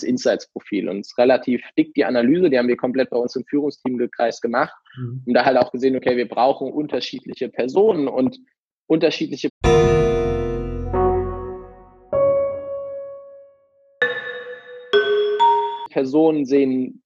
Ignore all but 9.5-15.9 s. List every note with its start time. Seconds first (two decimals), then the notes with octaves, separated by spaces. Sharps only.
9.64 F2 D#3 B3 F4 A#4 E5
9.83 F1
10.93 F#3 B3 F#4
12.13 C#5
14.02 B4
14.93 G#4
15.40 A#5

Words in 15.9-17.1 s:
Personen sehen